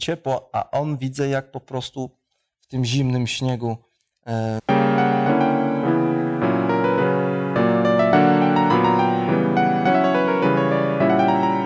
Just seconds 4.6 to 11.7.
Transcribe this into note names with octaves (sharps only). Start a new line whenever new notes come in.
C#3 G3 A#3 G5
F#5
G5
D3 A#3 C#4 E4 F#5
G5
C#3 E3 B3 E4
A#2 F#3 C#4 E4
A#4
B4
C#3 F#3 C#4 B4
A#2 F#3 A#3 D5
D5
E5
D3 F#3 A#3 D4 F#5
G5
A#5
A#2 F#3 B3 B5
A#5
G5
C#3 E3 G3 B3
F#5
F#3 C#4 E4 F#5
E5
C#5
B4
A#4
C#3 E3 G3 B4
C#5
D5
A#2 G3 C#4 E4 E5
F#5
G5
A#5
A#5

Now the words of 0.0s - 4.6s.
ciepło, a on widzę, jak po prostu w tym zimnym śniegu E,